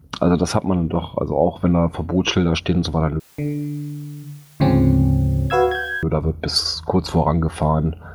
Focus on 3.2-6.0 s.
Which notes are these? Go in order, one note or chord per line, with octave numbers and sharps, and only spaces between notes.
D3
D2 G#2 C#3 F3 C4 C#4
F#4 B4 F5 E6 G#6
G6 G#6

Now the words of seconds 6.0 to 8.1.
da wird bis kurz vorangefahren,